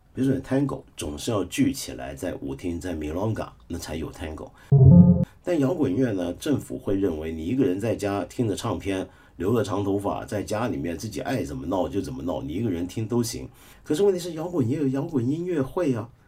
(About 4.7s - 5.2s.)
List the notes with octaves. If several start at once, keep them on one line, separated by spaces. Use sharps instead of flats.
C#3
C3
F#2
F3